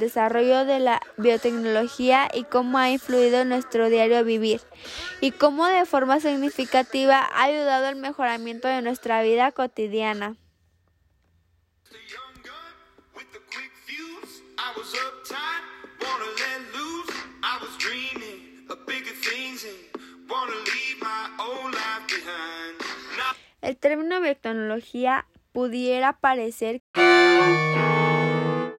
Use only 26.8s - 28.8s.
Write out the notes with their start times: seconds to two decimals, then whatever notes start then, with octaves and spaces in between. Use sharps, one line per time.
26.96 F3 D5 E5 F#5
27.39 D#3 D5 C#6
27.75 E2 A4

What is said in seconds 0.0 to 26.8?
desarrollo de la biotecnología y cómo ha influido en nuestro diario vivir y cómo de forma significativa ha ayudado al mejoramiento de nuestra vida cotidiana. Término biotecnología pudiera parecer